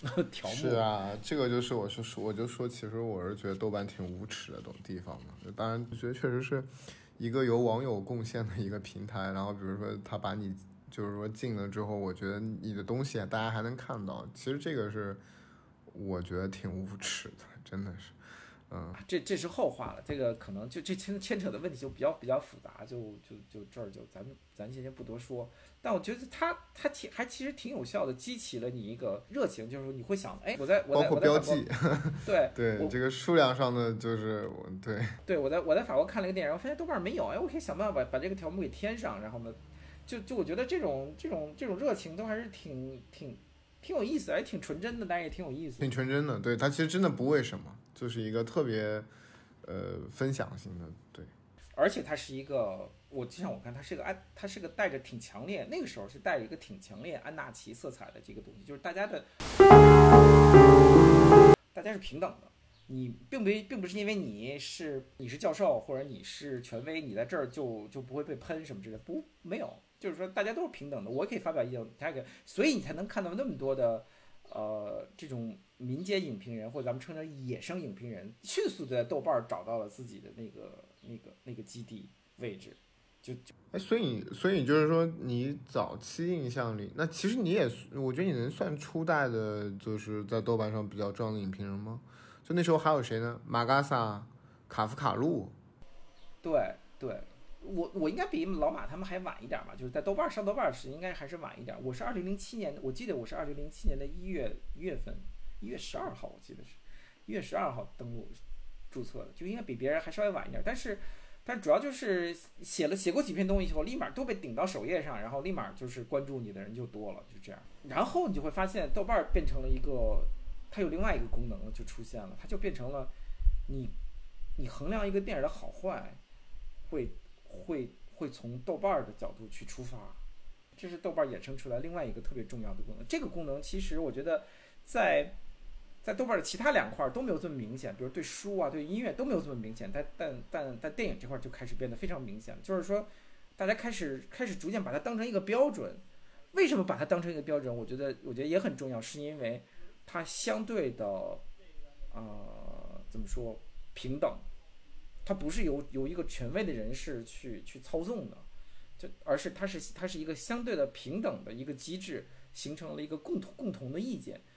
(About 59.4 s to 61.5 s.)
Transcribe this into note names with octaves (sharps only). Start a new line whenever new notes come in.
G4
D2 G#4
D2 G#4
C#3 G4
E3
G#4
G4